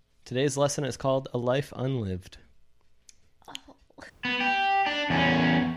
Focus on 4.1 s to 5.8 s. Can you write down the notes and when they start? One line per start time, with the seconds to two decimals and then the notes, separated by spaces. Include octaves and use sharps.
4.25 B3
4.41 G4
4.87 D4
5.10 E2 C#4